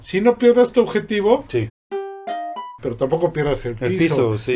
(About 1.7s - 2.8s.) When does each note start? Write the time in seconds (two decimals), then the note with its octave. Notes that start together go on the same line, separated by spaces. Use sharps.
1.91 G4
2.27 D#4 D#5 F5
2.56 B5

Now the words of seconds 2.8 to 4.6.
pero tampoco pierdas el piso, El piso, sí.